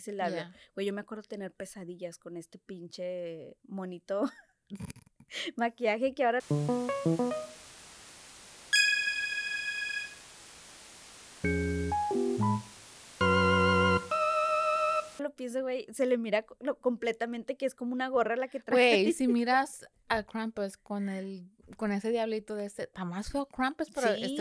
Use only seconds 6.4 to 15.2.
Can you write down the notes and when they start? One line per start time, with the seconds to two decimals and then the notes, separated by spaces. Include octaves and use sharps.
6.51 D3
6.69 B3
6.89 C#5
7.06 E3
7.19 B3
7.31 D#5
8.73 G#6 D#7
11.44 E2 F3 C#4 G#4 G6 C#7
11.92 G#5
12.11 B3 F4 G4
12.38 A2 G#3 A5 B5
13.21 F#2 B4 C6 F6
14.11 D#5 E6